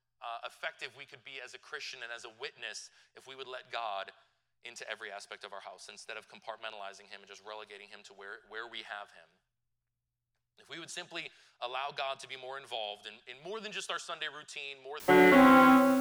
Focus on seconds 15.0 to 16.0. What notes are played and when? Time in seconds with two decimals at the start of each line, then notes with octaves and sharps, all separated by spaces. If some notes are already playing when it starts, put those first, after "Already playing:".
15.08 D3 F#3
15.32 E3 C4 C#4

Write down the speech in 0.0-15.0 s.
uh, effective we could be as a Christian and as a witness if we would let God into every aspect of our house instead of compartmentalizing him and just relegating him to where, where we have him. If we would simply allow God to be more involved in, in more than just our Sunday routine, more